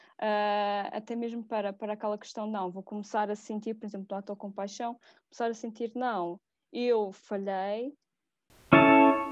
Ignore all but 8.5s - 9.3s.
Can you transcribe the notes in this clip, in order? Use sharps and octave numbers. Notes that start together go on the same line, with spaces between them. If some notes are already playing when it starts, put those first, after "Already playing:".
C#4 E4 A4 C#5 A5